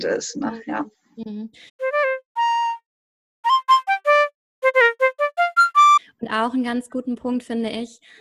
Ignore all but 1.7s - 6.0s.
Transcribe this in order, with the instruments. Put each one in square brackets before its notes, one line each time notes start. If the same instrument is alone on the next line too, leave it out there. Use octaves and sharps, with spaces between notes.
[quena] C5
D5
C5
A#5
A#5
C6
C6
G5
D5
C5
C5
A#4
C5
D5
F5
F6
D6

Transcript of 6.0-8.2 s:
Und auch einen ganz guten Punkt finde ich,